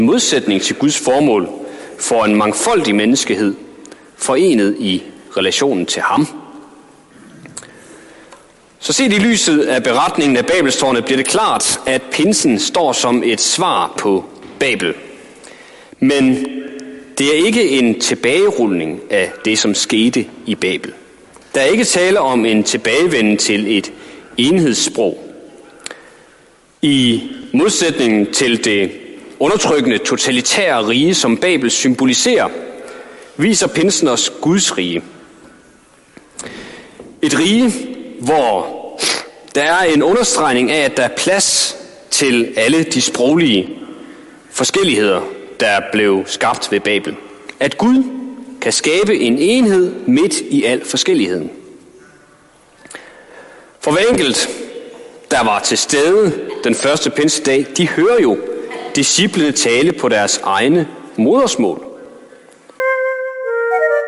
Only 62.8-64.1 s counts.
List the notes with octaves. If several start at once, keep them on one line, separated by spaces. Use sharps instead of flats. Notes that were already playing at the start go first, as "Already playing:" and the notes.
Already playing: C5
A#4
F#5
D#5
D5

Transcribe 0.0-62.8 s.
modsætning til Guds formål for en mangfoldig menneskehed, forenet i relationen til ham. Så set i lyset af beretningen af Babelstårnet bliver det klart, at pinsen står som et svar på Babel. Men det er ikke en tilbagerulning af det, som skete i Babel. Der er ikke tale om en tilbagevenden til et enhedssprog. I modsætning til det undertrykkende totalitære rige, som Babel symboliserer, viser pinsen os Guds rige. Et rige, hvor der er en understregning af, at der er plads til alle de sproglige forskelligheder, der blev skabt ved Babel. At Gud kan skabe en enhed midt i al forskelligheden. For hver enkelt, der var til stede den første pinsedag, de hører jo disciplene tale på deres egne modersmål.